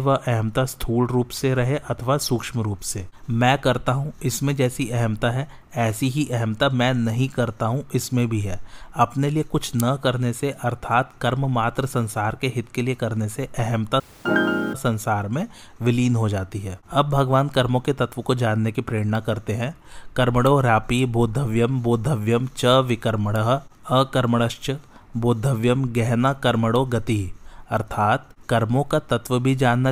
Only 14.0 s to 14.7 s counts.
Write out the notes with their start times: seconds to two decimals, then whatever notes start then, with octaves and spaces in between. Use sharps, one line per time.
14.25 A#2 F3 G#3 C4 D#4 F6
14.36 G6
14.47 F6